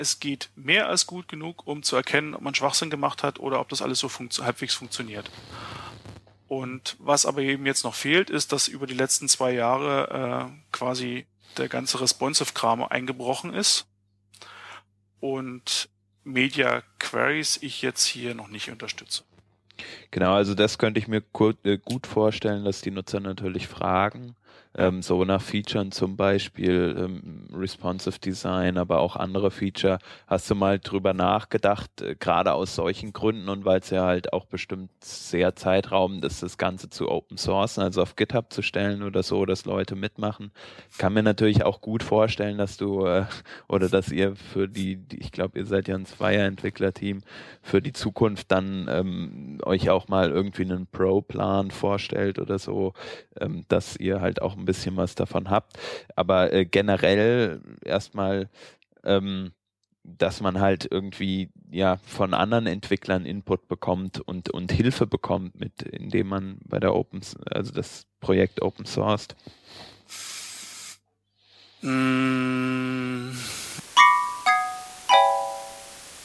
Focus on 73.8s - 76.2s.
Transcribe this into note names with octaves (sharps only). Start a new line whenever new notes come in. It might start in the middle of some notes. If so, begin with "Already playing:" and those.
B5 C#6 D6 A#6 C7 C#7
F#5 D#6 G#6 C7
C#5 E5 G5 G#5 B5